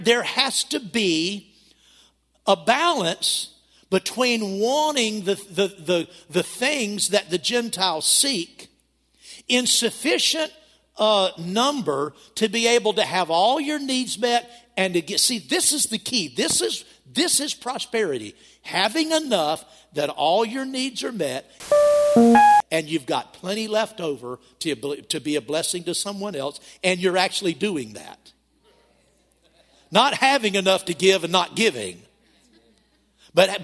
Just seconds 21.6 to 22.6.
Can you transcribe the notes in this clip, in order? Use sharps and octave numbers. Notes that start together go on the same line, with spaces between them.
D5
A#3
G#5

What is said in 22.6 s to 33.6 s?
and you've got plenty left over to, to be a blessing to someone else and you're actually doing that. Not having enough to give and not giving. But